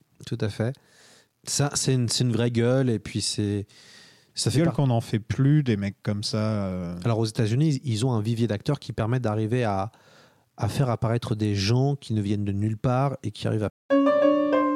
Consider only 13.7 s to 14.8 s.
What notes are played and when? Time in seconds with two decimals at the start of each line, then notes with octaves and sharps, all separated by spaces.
13.90 C#4 C#5
14.06 D5
14.22 D4 C#5
14.53 C5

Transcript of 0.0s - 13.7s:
Tout à fait. Ça, c'est une, c'est une vraie gueule et puis c'est. Ça fait qu'on n'en fait plus des mecs comme ça. euh, Alors aux États-Unis, ils ont un vivier d'acteurs qui permet d'arriver à, à faire apparaître des gens qui ne viennent de nulle part et qui arrivent à